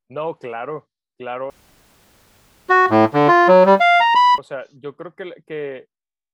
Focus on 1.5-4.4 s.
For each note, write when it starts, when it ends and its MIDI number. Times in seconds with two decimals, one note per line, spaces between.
2.70 2.86 66
2.90 3.05 45
3.14 3.28 50
3.28 3.48 65
3.48 3.63 54
3.66 3.75 55
3.80 4.00 77
4.00 4.14 82
4.15 4.34 83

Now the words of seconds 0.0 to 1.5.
No, claro, claro.